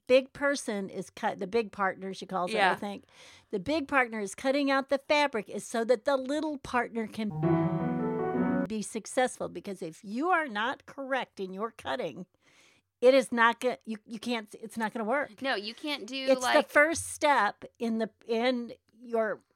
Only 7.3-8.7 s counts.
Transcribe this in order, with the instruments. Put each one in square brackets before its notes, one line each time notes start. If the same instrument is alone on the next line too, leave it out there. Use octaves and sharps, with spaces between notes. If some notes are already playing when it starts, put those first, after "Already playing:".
Already playing: [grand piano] D#3
[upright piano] E3 E4 [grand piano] F#4
[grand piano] F#3
B3
A4
F#4
[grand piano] F#3 [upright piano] B3
[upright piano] C#4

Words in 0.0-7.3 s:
big person is cut, the big partner, she calls it, I think. The big partner is cutting out the fabric is so that the little partner can